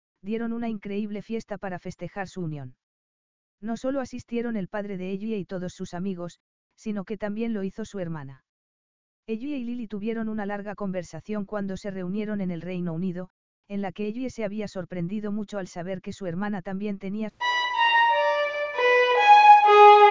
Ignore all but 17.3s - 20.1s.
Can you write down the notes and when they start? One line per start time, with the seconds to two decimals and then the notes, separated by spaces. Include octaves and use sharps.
17.42 B5
17.75 A#5
18.11 D5
18.76 B4
19.18 G#5
19.66 G#4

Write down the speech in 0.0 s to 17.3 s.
dieron una increíble fiesta para festejar su unión. No solo asistieron el padre de ella y todos sus amigos, sino que también lo hizo su hermana. Ella y Lily tuvieron una larga conversación cuando se reunieron en el Reino Unido, en la que ella se había sorprendido mucho al saber que su hermana también tenía